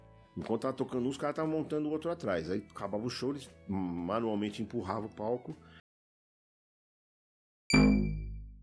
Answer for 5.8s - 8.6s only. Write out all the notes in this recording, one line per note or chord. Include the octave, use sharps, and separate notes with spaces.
G#1 D7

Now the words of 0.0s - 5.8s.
Enquanto tava tocando um, os caras estavam montando o outro atrás. Aí acabava o show, eles manualmente empurravam o palco,